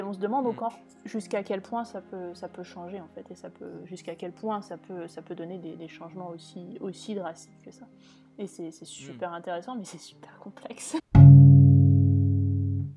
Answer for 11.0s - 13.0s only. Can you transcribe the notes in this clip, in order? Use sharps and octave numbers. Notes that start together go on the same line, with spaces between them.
G2 C#3